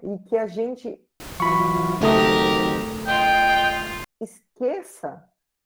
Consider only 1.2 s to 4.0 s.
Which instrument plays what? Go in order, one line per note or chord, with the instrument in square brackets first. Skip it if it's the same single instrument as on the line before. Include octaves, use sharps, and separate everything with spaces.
[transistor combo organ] E3 F#3 F4 [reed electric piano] B5 C#6
[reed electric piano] C#2 A3 D#6 [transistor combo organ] D#3 F#3 C4 [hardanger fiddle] G4 A#4
[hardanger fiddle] F4 [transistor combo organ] D#5 [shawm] G5